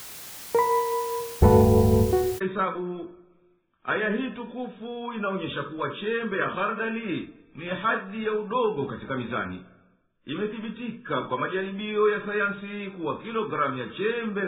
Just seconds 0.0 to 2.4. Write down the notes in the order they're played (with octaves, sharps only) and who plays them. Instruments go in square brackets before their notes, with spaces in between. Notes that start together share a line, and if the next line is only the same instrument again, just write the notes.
[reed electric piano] A#4 B5
[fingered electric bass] D1 G2 A3 [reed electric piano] F#4 A4 B4
[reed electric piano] F#4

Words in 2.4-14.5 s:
hisabu aya hii tukufu inaonyesha kuwa chembe ya hardali ni hadi ya udogo katika mizani. Imethibitika kwa majaribio ya sayansi kuwa kilogramu ya chembe